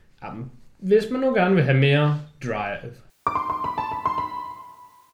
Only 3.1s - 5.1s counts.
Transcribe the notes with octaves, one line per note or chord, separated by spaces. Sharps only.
D6
C6
C6
B5
A5
B5
C6
B5